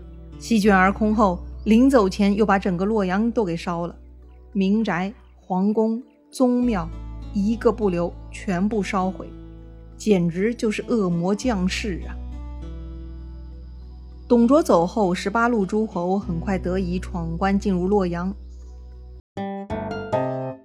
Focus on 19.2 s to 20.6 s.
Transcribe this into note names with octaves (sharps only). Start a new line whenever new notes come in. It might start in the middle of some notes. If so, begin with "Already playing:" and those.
G3
G1 A3
F5
C3 D#5 A5